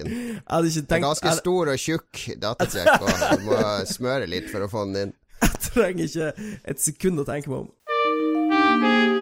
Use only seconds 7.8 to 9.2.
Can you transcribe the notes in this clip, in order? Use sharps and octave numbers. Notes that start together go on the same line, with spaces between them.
A#4 D5
D#4
D#4
F5
D4 G4
A#3
G#4 C5
G4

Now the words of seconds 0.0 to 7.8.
Det er ganske Jeg, stor og tjukk datajack, og du må smøre litt for å få den inn. jeg trenger ikke et sekund å tenke meg om.